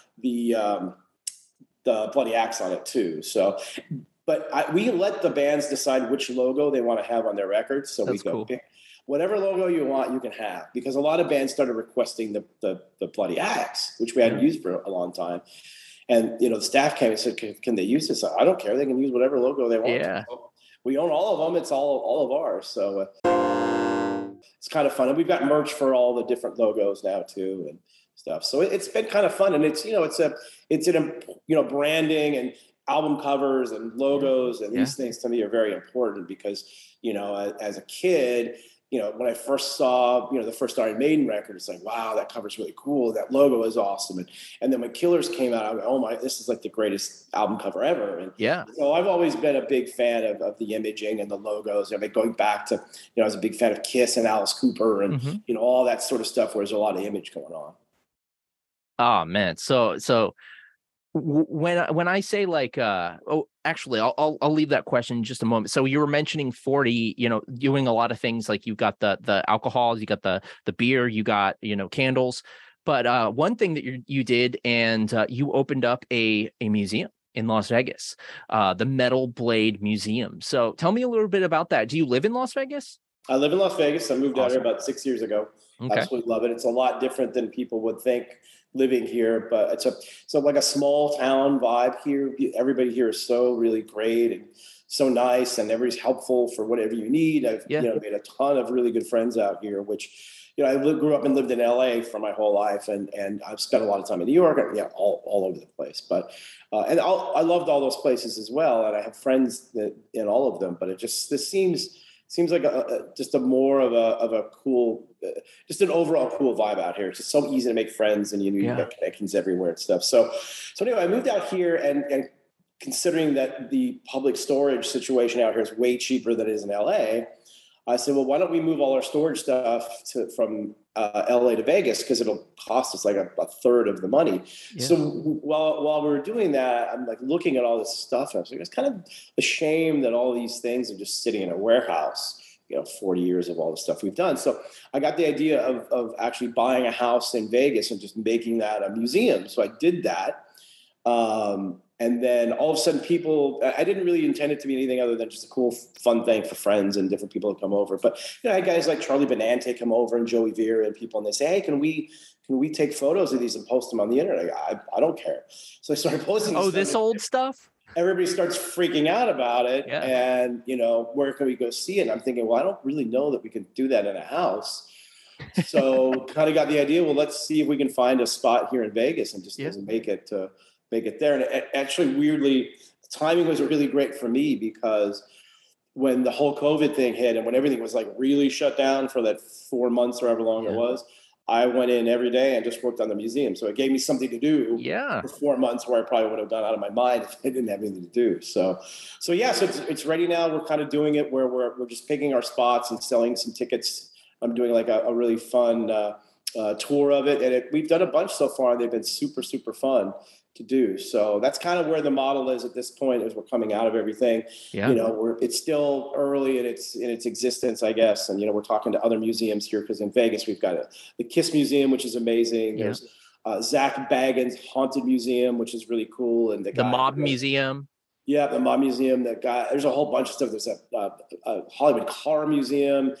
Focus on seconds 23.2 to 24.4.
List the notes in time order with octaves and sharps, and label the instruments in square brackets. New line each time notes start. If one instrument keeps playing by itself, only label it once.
[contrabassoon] G2 [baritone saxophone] A#2 [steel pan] F4 [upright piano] C5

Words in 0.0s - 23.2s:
the um, the bloody axe on it too. So but I, we let the bands decide which logo they want to have on their records. So That's we go cool whatever logo you want, you can have. Because a lot of bands started requesting the the, the bloody axe, which we hadn't used for a long time. And you know, the staff came and said, "Can, can they use this?" I don't care. They can use whatever logo they want. Yeah. We own all of them. It's all all of ours. So uh,